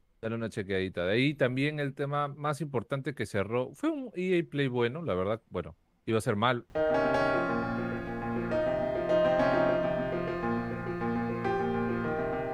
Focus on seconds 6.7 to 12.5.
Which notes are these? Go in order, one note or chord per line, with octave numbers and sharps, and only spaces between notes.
D#3 D#4
C3 C#4
C3
C#4
D#3
F3
A#2
A#2
F3
F3
A#2
A#2
F3
F3 D#4
C3
C3
F3
F3 D#4
C3 C4
C3 C#4
F3 D#4
F3
C3
C3
F3
F3
A#2
A#2
F3
F3
A#2
A#2
F3
F3 G4
A#2
A#2
F3
D#3
C3
C3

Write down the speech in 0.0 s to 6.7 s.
Dale una chequeadita. De ahí también el tema más importante que cerró. Fue un EA Play bueno, la verdad. Bueno, iba a ser mal.